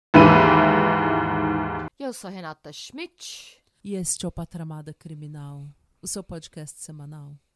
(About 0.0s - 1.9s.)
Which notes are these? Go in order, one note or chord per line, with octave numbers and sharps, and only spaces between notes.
D#2 G#2 E3 E5 B5 D#7